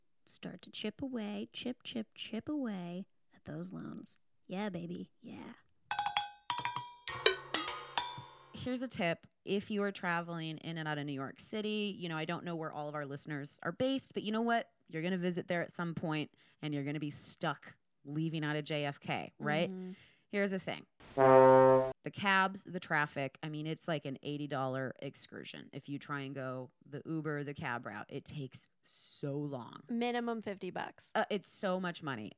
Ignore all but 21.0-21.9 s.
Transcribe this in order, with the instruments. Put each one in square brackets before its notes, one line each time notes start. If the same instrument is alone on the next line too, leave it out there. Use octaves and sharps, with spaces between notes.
[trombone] C3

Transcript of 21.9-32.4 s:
the cabs, the traffic, I mean, it's like an $80 excursion. If you try and go the Uber, the cab route, it takes so long. Minimum 50 bucks. Uh, it's so much money.